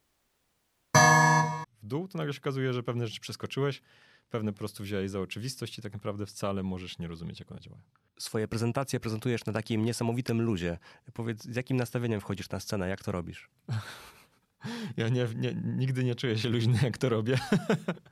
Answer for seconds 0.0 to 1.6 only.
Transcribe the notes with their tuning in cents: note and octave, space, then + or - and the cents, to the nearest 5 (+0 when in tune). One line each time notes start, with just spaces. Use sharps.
D#3 +0 B3 -40